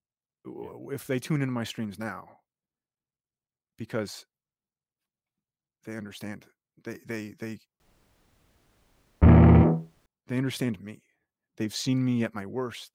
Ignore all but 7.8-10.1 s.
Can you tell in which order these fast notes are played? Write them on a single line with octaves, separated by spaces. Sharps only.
E2 A#2 E3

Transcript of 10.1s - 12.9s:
they understand me they've seen me at my worst.